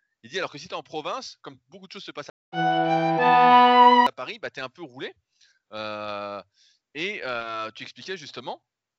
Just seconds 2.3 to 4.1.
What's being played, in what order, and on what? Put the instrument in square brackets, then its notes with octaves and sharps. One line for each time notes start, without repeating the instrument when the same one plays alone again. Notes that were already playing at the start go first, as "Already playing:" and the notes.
[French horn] E3 [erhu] F#5
[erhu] G5
[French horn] B3 [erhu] A5
[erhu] B5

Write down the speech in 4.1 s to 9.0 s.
à Paris, bah, tu es un peu roulé. et tu expliquais justement,